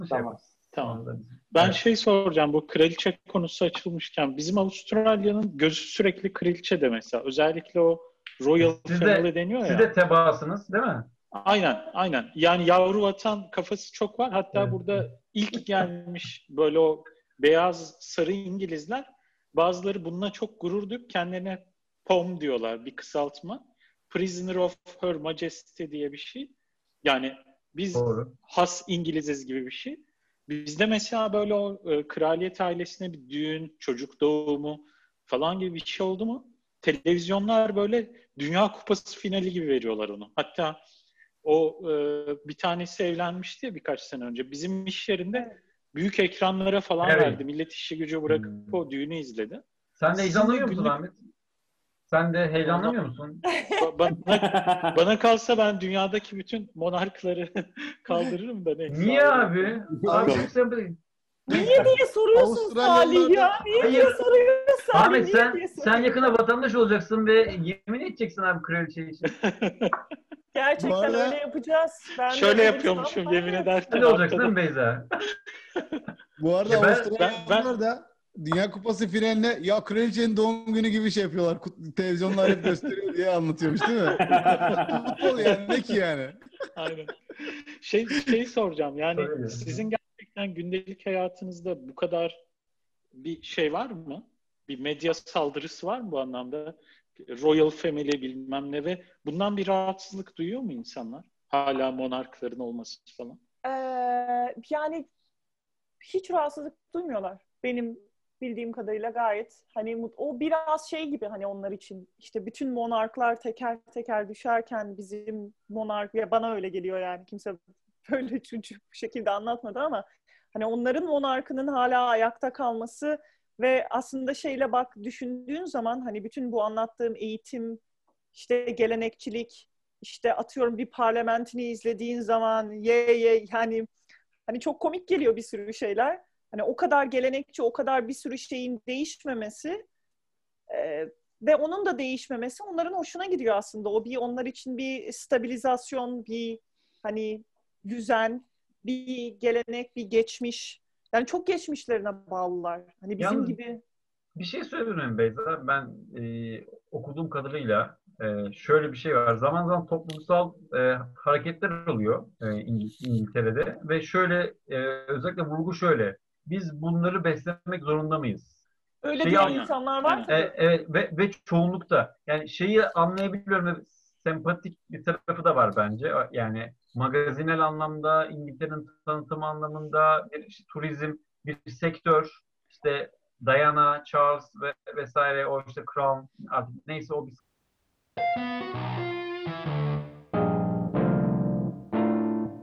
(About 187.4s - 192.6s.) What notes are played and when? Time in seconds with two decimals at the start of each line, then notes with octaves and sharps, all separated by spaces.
188.18 F5
188.37 B3
188.61 F#4
188.74 B1
188.97 F4
189.47 E3
189.65 D2
190.33 A#1 G2 G#4 D#5 F5
190.94 C2 D3 F3 A3 A#3
191.93 A2 A3 D4 F4 A#5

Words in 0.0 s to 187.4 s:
Şey Tamam. yaparız. Tamam. Ben Evet. şey soracağım bu kraliçe konusu açılmışken bizim Avustralya'nın gözü sürekli kraliçe de mesela. Özellikle o Royal Siz de- Family deniyor ya. Siz de tebaasınız değil mi? Aynen, aynen. Yani yavru vatan kafası çok var. Hatta Evet. burada ilk gelmiş böyle o beyaz sarı İngilizler bazıları bununla çok gurur duyup kendilerine POM diyorlar bir kısaltma. Prisoner of Her Majesty diye bir şey. Yani biz Doğru. has İngiliziz gibi bir şey. Bizde mesela böyle o e, kraliyet ailesine bir düğün, çocuk doğumu falan gibi bir şey oldu mu? Televizyonlar böyle Dünya Kupası finali gibi veriyorlar onu. Hatta o e, bir tanesi evlenmişti ya birkaç sene önce. Bizim iş yerinde büyük ekranlara falan Evet. verdi. Millet işi gücü bırakıp Hmm. o düğünü izledi. Sen de heyecanlanıyor musun günlük- Ahmet? Sen de heyecanlanmıyor musun? Ba- bana, bana kalsa ben dünyadaki bütün monarkları kaldırırım da neyse. Niye abi? Abi çok sempatik. Niye diye soruyorsun Salih ya? Niye Hayır. diye soruyorsun Salih? Ahmet Niye sen diye sen soruyorsun? yakına vatandaş olacaksın ve yemin edeceksin abi kraliçe için. Gerçekten Bu arada- öyle yapacağız. Ben de Şöyle olursam yapıyormuşum yemin ederken. De olacaksın değil mi Beyza? Bu arada Ya ben- Avustralyalılar da Dünya Kupası finaline ya kraliçenin doğum günü gibi şey yapıyorlar. Kut- Televizyonlar hep gösteriyor diye anlatıyormuş değil mi? Futbol yani ne ki yani? Aynen. Şey, şey soracağım yani Öyle. sizin gerçekten gündelik hayatınızda bu kadar bir şey var mı? Bir medya saldırısı var mı bu anlamda? Royal Family bilmem ne ve bundan bir rahatsızlık duyuyor mu insanlar? Hala monarkların olması falan. Ee, yani hiç rahatsızlık duymuyorlar. Benim bildiğim kadarıyla gayet hani o biraz şey gibi hani onlar için işte bütün monarklar teker teker düşerken bizim monark ya bana öyle geliyor yani kimse böyle bu şekilde anlatmadı ama hani onların monarkının hala ayakta kalması ve aslında şeyle bak düşündüğün zaman hani bütün bu anlattığım eğitim işte gelenekçilik işte atıyorum bir parlamentini izlediğin zaman ye ye yani hani çok komik geliyor bir sürü şeyler. Hani o kadar gelenekçi, o kadar bir sürü şeyin değişmemesi e, ve onun da değişmemesi onların hoşuna gidiyor aslında. O bir onlar için bir stabilizasyon, bir hani düzen, bir gelenek, bir geçmiş. Yani çok geçmişlerine bağlılar. Hani bizim Yalnız- gibi Bir şey söyleyeyim Beyza. Ben e, okuduğum kadarıyla e, şöyle bir şey var. Zaman zaman toplumsal e, hareketler oluyor e, İng- İngiltere'de ve şöyle e, özellikle vurgu şöyle. Biz bunları beslemek zorunda mıyız? öyle Şey diyen anla- insanlar var Aynen. tabii. E, evet ve, ve çoğunlukta yani şeyi anlayabiliyorum ve sempatik bir tarafı da var bence. Yani magazinel anlamda, İngiltere'nin tanıtım anlamında bir işte, turizm bir sektör işte Diana, Charles ve vesaire o işte Crown artık neyse o bir